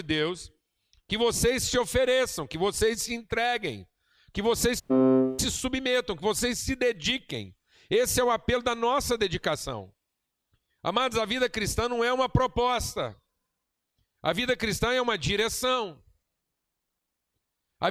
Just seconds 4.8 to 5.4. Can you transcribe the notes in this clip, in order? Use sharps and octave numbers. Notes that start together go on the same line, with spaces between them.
C3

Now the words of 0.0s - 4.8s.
Deus, que vocês se ofereçam, que vocês se entreguem, que vocês